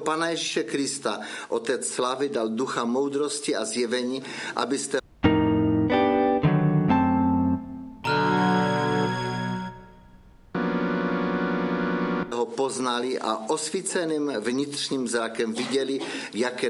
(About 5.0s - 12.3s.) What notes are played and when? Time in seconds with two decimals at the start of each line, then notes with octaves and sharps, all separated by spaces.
5.24 F2 A2 D#4 A#4
5.90 B3 D4 G4
6.43 D3 D#3 F3 F#3
6.88 F#2 A3 C4 A5
8.05 B2 D3 F#3 A#5 F6 F#6 G#6
10.55 F3 F#3 A#3 B3 C#4 D4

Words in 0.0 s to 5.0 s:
Pana Ježíše Krista, Otec slavy, dal ducha moudrosti a zjevení, abyste